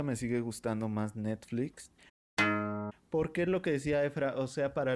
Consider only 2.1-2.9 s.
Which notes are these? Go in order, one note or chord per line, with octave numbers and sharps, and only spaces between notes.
G#2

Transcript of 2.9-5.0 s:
porque es lo que decía Efra, o sea, para